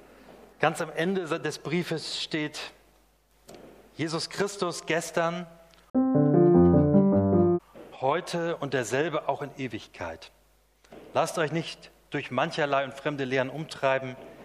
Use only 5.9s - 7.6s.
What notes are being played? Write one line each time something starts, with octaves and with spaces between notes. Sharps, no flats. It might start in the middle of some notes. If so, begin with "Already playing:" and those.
C4
D3
F3
F2
D3
G3
G2
F3